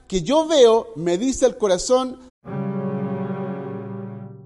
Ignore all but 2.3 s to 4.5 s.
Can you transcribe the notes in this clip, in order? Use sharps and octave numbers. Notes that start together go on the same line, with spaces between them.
A#2 C#3 F#3 G3